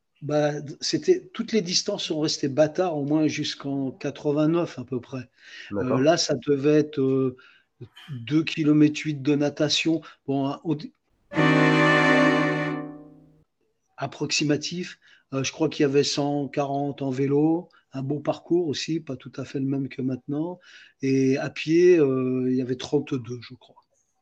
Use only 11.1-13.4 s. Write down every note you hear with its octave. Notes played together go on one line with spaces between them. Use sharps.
D#3 C4 D4 F#4 D5